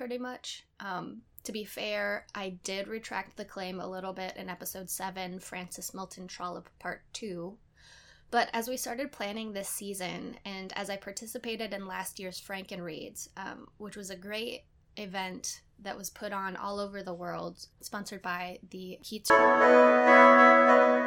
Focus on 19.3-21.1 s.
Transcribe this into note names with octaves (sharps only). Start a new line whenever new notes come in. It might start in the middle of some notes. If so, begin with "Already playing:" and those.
Already playing: E4 A4 C#5
B3
B3 B4 D#5
B3
E4 C#5 E5
B3
C#5 E5
B3
B4 D#5
B3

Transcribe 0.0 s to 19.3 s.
pretty much. Um, to be fair, I did retract the claim a little bit in episode 7, Frances Milton Trollope Part 2. But as we started planning this season, and as I participated in last year's Frankenreads, um, which was a great event that was put on all over the world, sponsored by the Keats